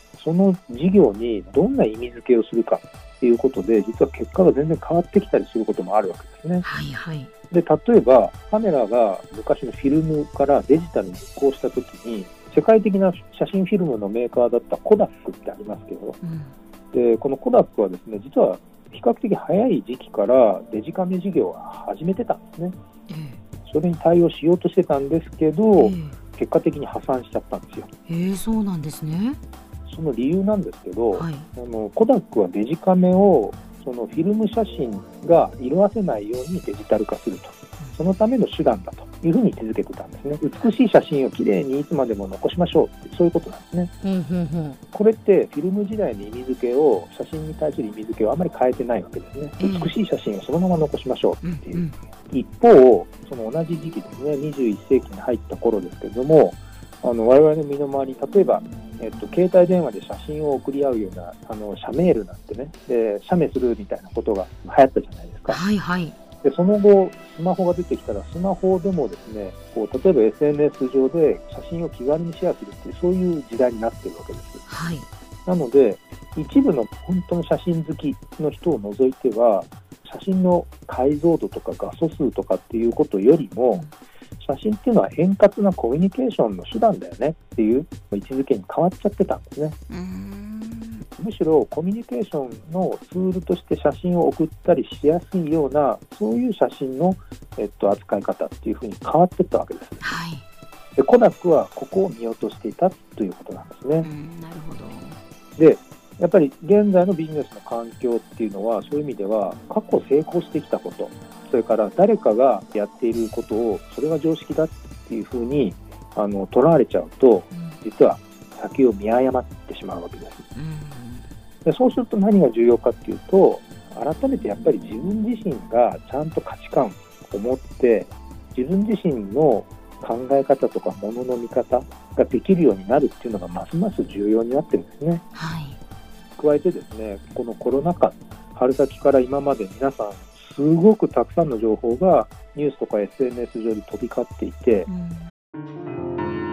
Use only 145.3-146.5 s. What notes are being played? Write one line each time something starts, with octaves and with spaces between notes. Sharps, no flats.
D3 D#3
F3
C3
F2
G#2 D3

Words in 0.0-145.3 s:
その事業にどんな意味付けをするかっていうことで実は結果が全然変わってきたりすることもあるわけですね。はいはい、で例えばカメラが昔のフィルムからデジタルに移行したときに世界的な写真フィルムのメーカーだったコダックってありますけど、うん、でこのコダックはですね実は比較的早い時期からデジカメ事業を始めてたんですね。それに対応しようとしてたんですけど、結果的に破産しちゃったんですよ。えー、そうなんですね。その理由なんですけど、はい、あのコダックはデジカメをそのフィルム写真が色あせないようにデジタル化すると、そのための手段だというふうに位置づけてたんですね。美しい写真をきれいにいつまでも残しましょうって、そういうことなんですね。うんうんうん、これってフィルム時代の意味付けを、写真に対する意味付けをあまり変えてないわけですね。美しい写真をそのまま残しましょうっていう。うん うん、一方、その同じ時期ですね、21世紀に入った頃ですけれども、あの我々の身の回り、例えば、えっと、携帯電話で写真を送り合うようなあの写メールなんてねで、写メするみたいなことが流行ったじゃないですか。はいはいでその後、スマホが出てきたら、スマホでもですねこう例えば SNS 上で写真を気軽にシェアするっていう、そういう時代になっているわけです。はい、なので、一部の本当の写真好きの人を除いては、写真の解像度とか画素数とかっていうことよりも、写真っていうのは円滑なコミュニケーションの手段だよねっていう位置づけに変わっちゃってたんですね。むしろコミュニケーションのツールとして写真を送ったりしやすいようなそういう写真の、えっと、扱い方っていうふうに変わっていったわけです。はい、でコナックはここを見落としていたということなんですね。なるほどでやっぱり現在のビジネスの環境っていうのはそういう意味では過去成功してきたことそれから誰かがやっていることをそれが常識だっていうふうにあのとらわれちゃうと実は先を見誤ってしまうわけです。うんでそうすると何が重要かっていうと改めてやっぱり自分自身がちゃんと価値観を持って自分自身の考え方とかものの見方ができるようになるっていうのがますます重要になってるんですね。はい、加えてですねこのコロナ禍春先から今まで皆さん すごくたくさんの情報がニュースとか SNS 上に飛び交っていて、うん、